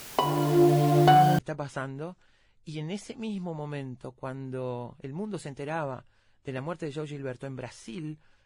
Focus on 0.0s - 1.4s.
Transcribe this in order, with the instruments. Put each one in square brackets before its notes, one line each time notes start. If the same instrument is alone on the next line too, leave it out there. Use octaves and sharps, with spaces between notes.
[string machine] D3 F4 [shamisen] B5
[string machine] F3 G6 [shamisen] F#5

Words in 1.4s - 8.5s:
está pasando. Y en ese mismo momento, cuando el mundo se enteraba de la muerte de Joe Gilberto en Brasil,